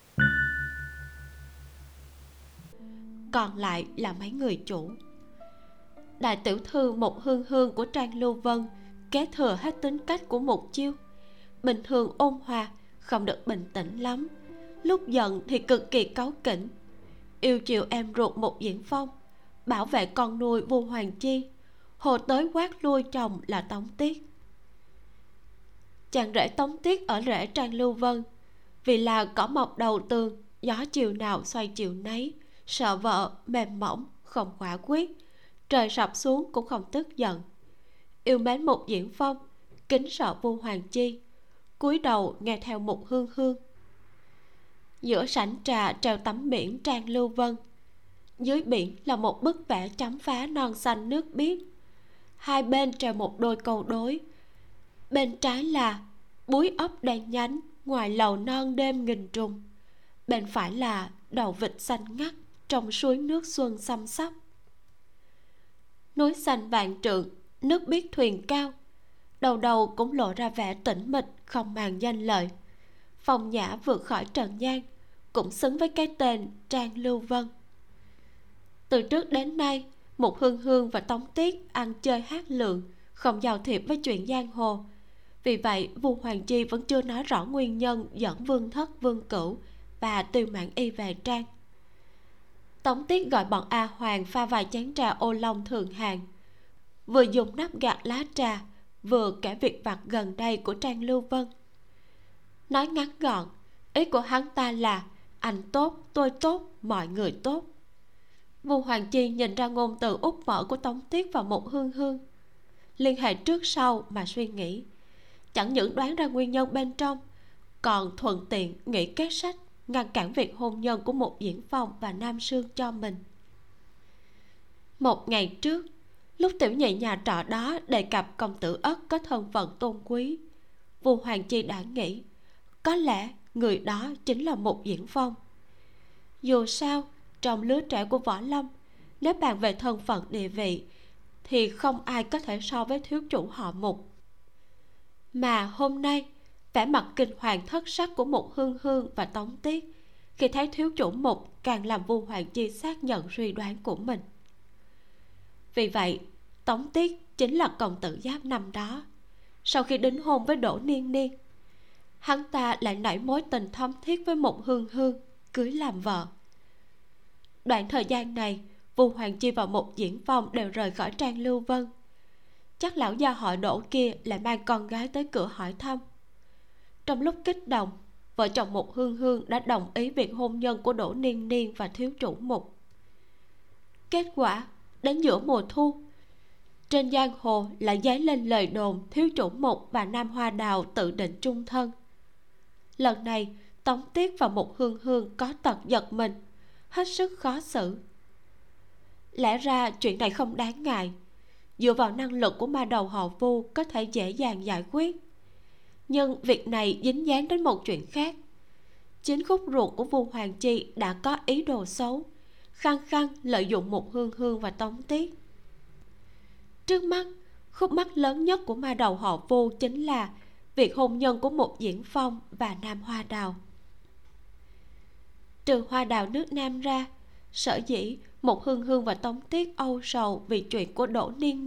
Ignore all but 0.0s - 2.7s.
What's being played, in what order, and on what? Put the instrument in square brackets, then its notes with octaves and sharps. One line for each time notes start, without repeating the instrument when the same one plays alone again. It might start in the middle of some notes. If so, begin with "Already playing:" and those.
[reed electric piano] C#2 F#6 A6